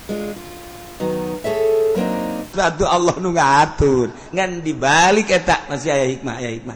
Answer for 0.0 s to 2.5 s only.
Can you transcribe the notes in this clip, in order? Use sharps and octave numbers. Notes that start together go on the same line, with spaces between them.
G#3 D4 F4
F4
D#3 F#3 B3 D#4
A3 G#4 A4 C#5 E5
F#3 A#3 C4 D4 D#4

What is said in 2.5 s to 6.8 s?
batu Allah nu ngatur. Ngan dibalik eta masih ayah hikmah ayah hikmah